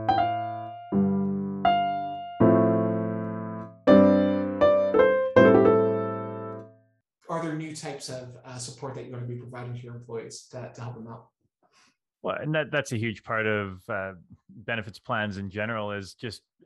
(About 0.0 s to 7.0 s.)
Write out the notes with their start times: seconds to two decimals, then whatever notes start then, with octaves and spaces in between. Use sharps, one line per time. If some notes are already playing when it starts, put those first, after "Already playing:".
Already playing: A2
0.09 G5
0.18 F5
0.92 G2 D3 G3
1.65 F5
2.40 A2 F3 A3 C4
3.87 G2 G3 C4 D5
4.61 D5
4.94 A4
4.99 C5
5.36 A2 G3 C4 C5
5.45 A4
5.54 G4
5.65 A4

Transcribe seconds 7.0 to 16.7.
are there new types of uh, support that you want to be providing to your employees to, to help them out? Well, and that, that's a huge part of uh, benefits plans in general is just